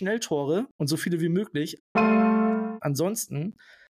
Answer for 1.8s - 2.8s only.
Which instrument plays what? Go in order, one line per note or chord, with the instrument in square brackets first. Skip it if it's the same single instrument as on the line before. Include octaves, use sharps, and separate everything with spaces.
[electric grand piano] G3 A3 A4 F5 C6 D#7